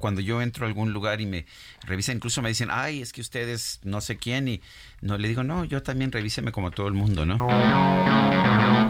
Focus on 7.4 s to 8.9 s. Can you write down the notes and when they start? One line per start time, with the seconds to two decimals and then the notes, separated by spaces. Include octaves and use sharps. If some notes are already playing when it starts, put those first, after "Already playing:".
Already playing: B2
7.50 G#2
7.59 A2
7.69 F#2 C#3
8.06 A2 C#3
8.19 G#2
8.31 F#2
8.44 G#2 B2
8.53 A2
8.59 G#2 B2
8.70 A2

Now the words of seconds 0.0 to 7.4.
Cuando yo entro a algún lugar y me revisan, incluso me dicen, ay, es que ustedes no sé quién, y no le digo, no, yo también revíseme como todo el mundo, ¿no?